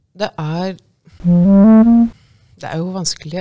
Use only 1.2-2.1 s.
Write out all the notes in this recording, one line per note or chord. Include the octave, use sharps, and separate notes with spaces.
F3
G3
A3
A#3